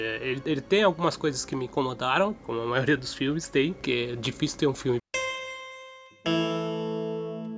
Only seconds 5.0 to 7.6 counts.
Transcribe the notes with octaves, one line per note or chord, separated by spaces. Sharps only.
C5
E3 A3